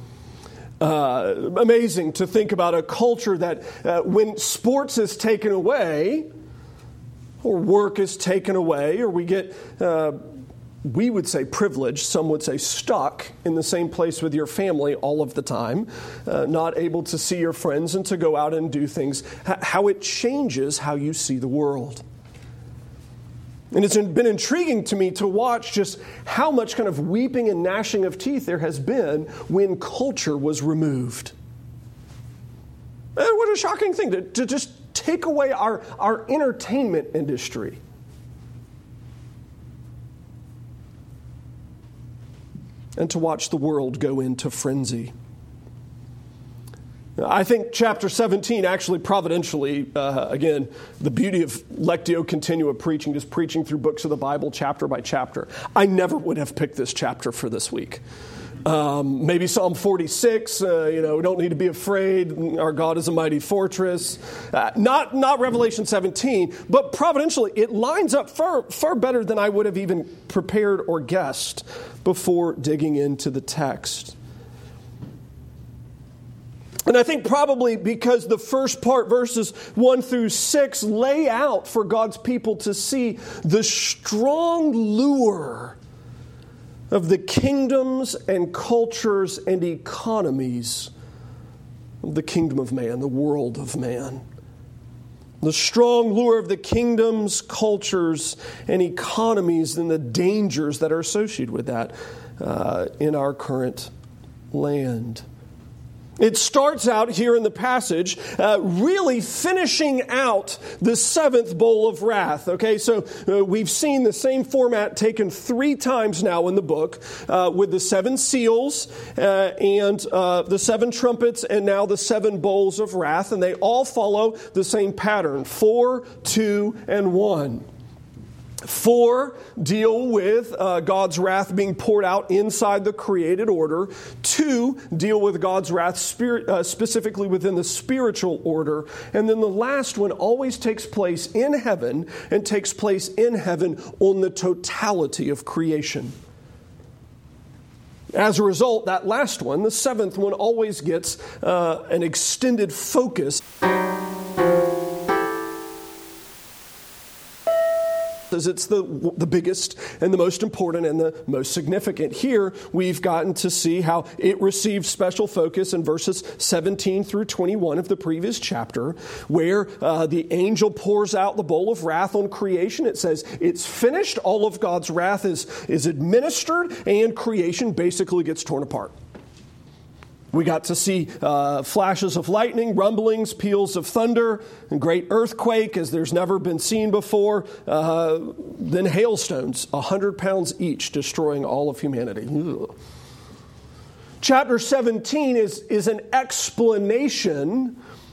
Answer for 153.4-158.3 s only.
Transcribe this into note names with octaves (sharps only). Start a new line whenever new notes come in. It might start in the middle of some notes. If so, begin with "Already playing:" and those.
F#3 G3 D#4 G4
E3 F3 F#4
E4 G4 A4
E5